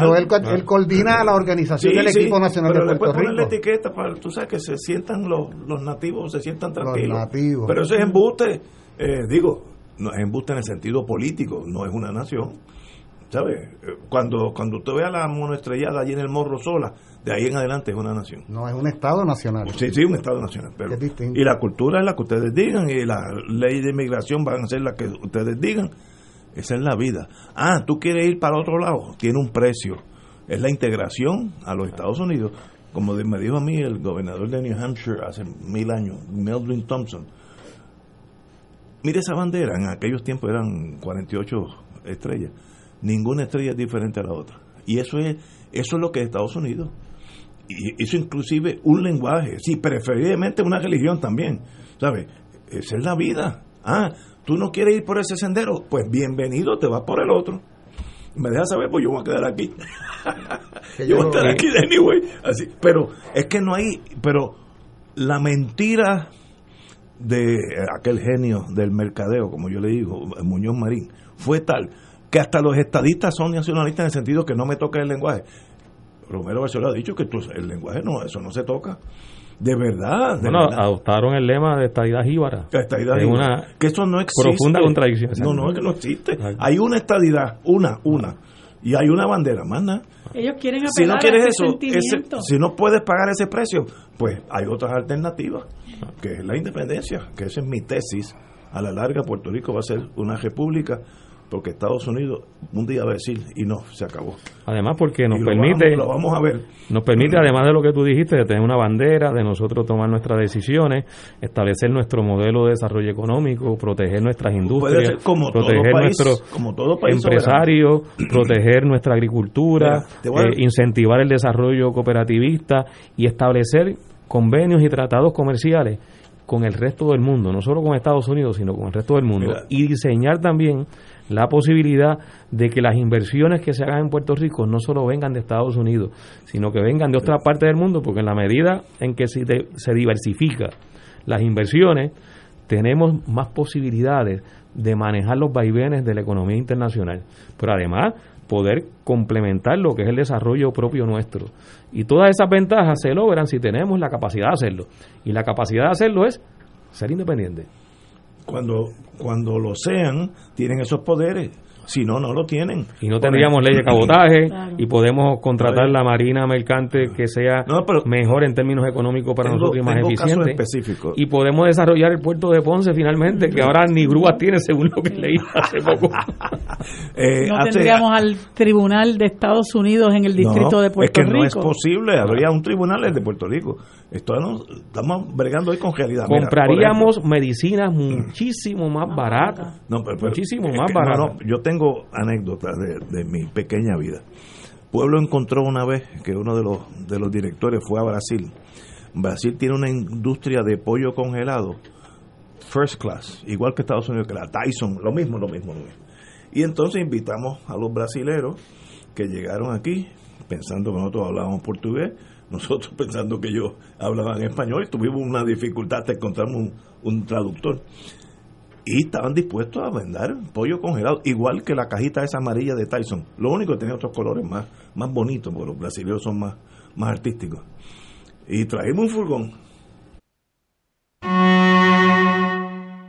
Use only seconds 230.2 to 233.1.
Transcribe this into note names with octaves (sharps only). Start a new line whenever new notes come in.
F#3 F#4